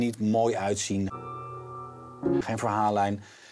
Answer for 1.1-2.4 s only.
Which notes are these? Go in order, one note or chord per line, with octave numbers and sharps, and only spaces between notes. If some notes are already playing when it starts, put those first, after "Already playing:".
Already playing: B2 F#3 D6 E6
C#3 F3